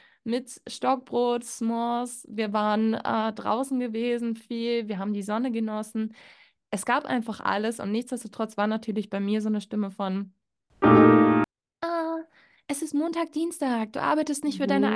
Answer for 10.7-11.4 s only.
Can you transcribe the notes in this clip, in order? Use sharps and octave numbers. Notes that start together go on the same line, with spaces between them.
A#2 A3 D#4 G4